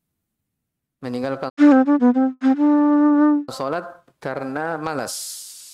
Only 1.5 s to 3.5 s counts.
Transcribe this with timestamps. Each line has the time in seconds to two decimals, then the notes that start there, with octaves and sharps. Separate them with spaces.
1.59 D4
1.72 C4
1.86 D4
2.00 B3
2.15 C4
2.42 C4
2.57 D4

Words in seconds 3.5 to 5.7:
sholat karena malas